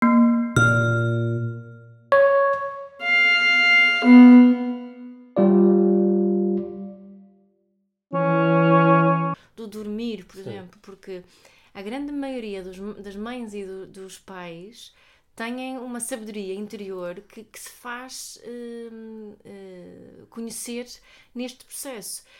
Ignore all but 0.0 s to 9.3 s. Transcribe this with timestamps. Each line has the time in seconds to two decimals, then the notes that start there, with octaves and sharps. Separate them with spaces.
0.02 A#3
0.56 A#2 F6
2.12 C#5
3.03 F5
4.04 B3
5.37 G3 F4 D5
8.13 E3 C#4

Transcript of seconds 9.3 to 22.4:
do dormir, por Sim. exemplo, porque a grande maioria dos, das mães e do, dos pais têm uma sabedoria interior que, que se faz uh, uh, conhecer neste processo.